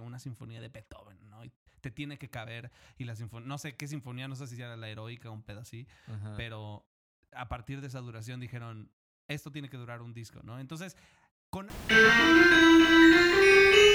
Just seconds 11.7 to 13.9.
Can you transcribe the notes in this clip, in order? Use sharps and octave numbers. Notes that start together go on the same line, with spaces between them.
A3 G6
A#3
E4
F4
E4 G#6
E4
A#6
F4 A6
G4
C#7 D#7
G4
G#4 E7 F#7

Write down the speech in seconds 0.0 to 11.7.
una sinfonía de Beethoven, ¿no? Y te tiene que caber y la sinfonía, no sé qué sinfonía, no sé si era la heroica o un pedo así, Ajá. pero a partir de esa duración dijeron, esto tiene que durar un disco, ¿no? Entonces, con